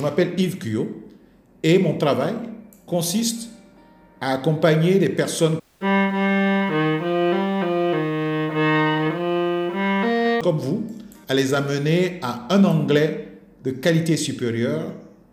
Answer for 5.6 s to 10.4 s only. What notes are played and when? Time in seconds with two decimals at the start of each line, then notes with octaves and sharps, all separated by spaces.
5.83 G3
6.13 G3
6.72 D#3
7.02 F3
7.32 G3
7.62 F3
7.92 D#3
8.53 D#3
9.12 F3
9.72 G3
10.03 A#3